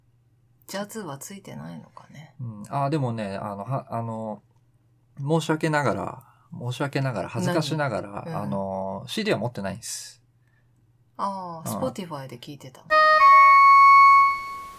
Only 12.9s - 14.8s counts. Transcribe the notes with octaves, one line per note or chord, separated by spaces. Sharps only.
D#5
C#6